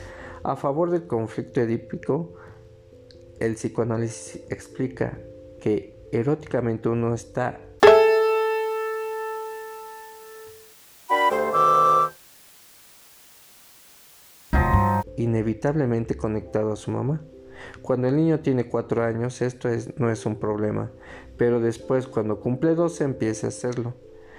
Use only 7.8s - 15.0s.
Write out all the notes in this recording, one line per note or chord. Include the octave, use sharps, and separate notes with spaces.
G#4 A4 E5
D4 F#4 A#4 G5 B5
D2 G3 A3 C5
D2 B2 D#3 C5 D6 E6
E1 D2 F3 F#3 D#4
G2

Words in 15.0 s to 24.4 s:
inevitablemente conectado a su mamá. Cuando el niño tiene cuatro años esto no es un problema, pero después cuando cumple 12 empieza a hacerlo